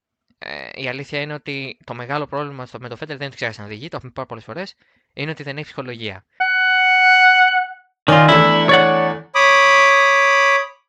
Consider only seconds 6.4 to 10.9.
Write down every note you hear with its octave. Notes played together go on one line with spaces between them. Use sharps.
F#5
D#3 F4 D5 D#5 G#5
E2 A3 D4 E4
C#5 D5 F#5
C#5 B5 D6 D#6